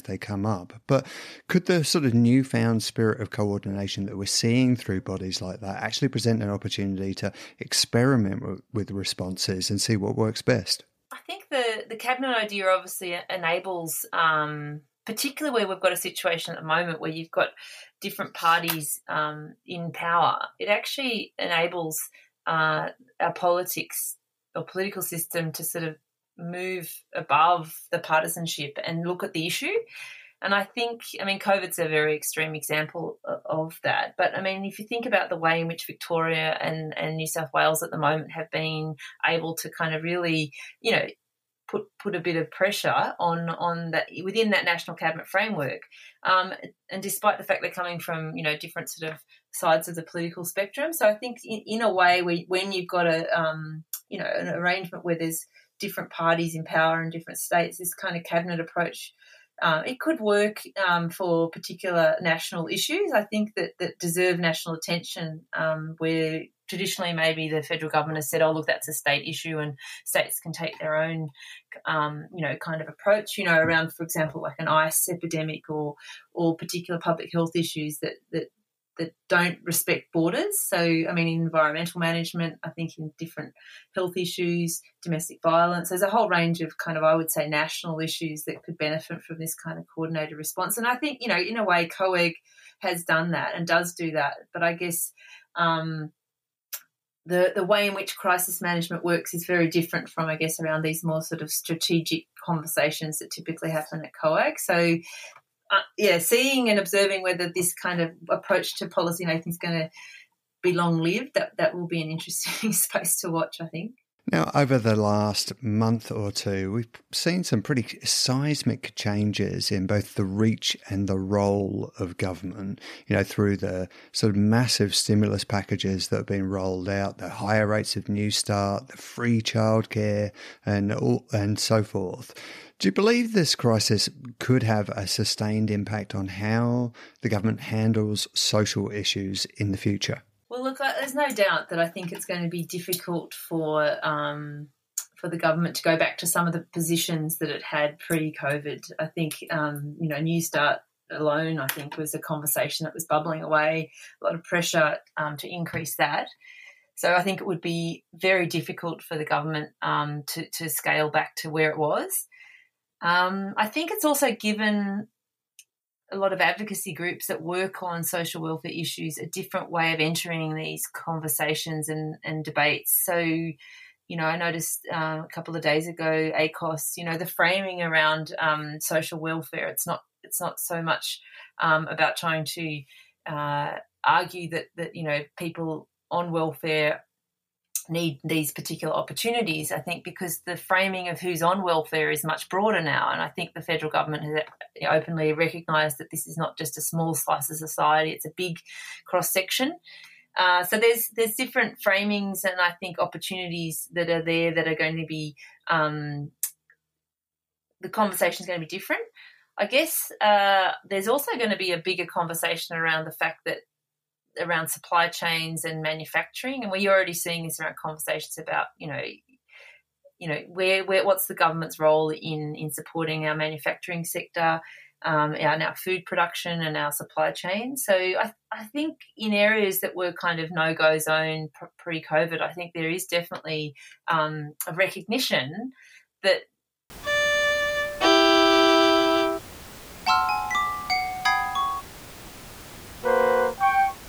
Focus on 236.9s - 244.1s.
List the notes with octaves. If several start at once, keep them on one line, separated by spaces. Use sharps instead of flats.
D5
E4 G4
F#5 A5 C6 E6 F6
G#5
D6 B6
F#5 C7 C#7
F#5 G5 B5 D#6 G#6 C7
C#6
A#3 F#4 B4 C5
G5 C#6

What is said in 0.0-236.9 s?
they come up. But could the sort of newfound spirit of coordination that we're seeing through bodies like that actually present an opportunity to experiment w- with responses and see what works best? I think the, the cabinet idea obviously enables um, particularly where we've got a situation at the moment where you've got different parties um, in power, it actually enables uh, our politics or political system to sort of move above the partisanship and look at the issue. And I think, I mean, COVID's a very extreme example of that. But I mean, if you think about the way in which Victoria and, and New South Wales at the moment have been able to kind of really, you know, put put a bit of pressure on on that within that national cabinet framework. Um, and despite the fact they're coming from you know different sort of sides of the political spectrum, so I think in, in a way we, when you've got a um, you know an arrangement where there's different parties in power in different states, this kind of cabinet approach. Uh, it could work um, for particular national issues. I think that, that deserve national attention, um, where traditionally maybe the federal government has said, oh, look, that's a state issue and states can take their own, um, you know, kind of approach, you know, around, for example, like an ice epidemic or, or particular public health issues that, that, that don't respect borders. So, I mean, environmental management, I think in different health issues, domestic violence, there's a whole range of kind of, I would say, national issues that could benefit from this kind of coordinated response. And I think, you know, in a way, COAG has done that and does do that. But I guess, um, the, the way in which crisis management works is very different from, I guess, around these more sort of strategic conversations that typically happen at COAG. So, uh, yeah, seeing and observing whether this kind of approach to policymaking is going to be long lived, that, that will be an interesting space to watch, I think. Now, over the last month or two, we've seen some pretty seismic changes in both the reach and the role of government, you know, through the sort of massive stimulus packages that have been rolled out, the higher rates of New Start, the free childcare, and, all, and so forth. Do you believe this crisis could have a sustained impact on how the government handles social issues in the future? Well, look, there's no doubt that I think it's going to be difficult for um, for the government to go back to some of the positions that it had pre-COVID. I think um, you know, New Start alone, I think, was a conversation that was bubbling away. A lot of pressure um, to increase that. So I think it would be very difficult for the government um, to, to scale back to where it was. Um, I think it's also given a lot of advocacy groups that work on social welfare issues a different way of entering these conversations and, and debates. So, you know, I noticed uh, a couple of days ago, ACOSS, you know, the framing around um, social welfare. It's not it's not so much um, about trying to uh, argue that that you know people on welfare need these particular opportunities. I think because the framing of who's on welfare is much broader now, and I think the federal government has openly recognised that this is not just a small slice of society; it's a big cross section. Uh, so there's there's different framings and I think opportunities that are there that are going to be um, the conversation is going to be different. I guess uh, there's also going to be a bigger conversation around the fact that around supply chains and manufacturing, and we're already seeing this around conversations about you know you know where where what's the government's role in in supporting our manufacturing sector. Um, and our food production and our supply chain. So I, I think in areas that were kind of no go zone pre COVID, I think there is definitely um, a recognition that